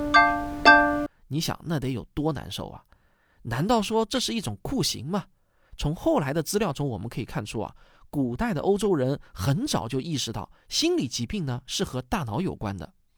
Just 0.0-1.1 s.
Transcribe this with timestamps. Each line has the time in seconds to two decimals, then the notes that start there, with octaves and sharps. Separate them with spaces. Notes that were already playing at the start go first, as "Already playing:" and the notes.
Already playing: D4
0.14 F5 A5 D6 G6
0.65 D4 F5 A5 D6 G6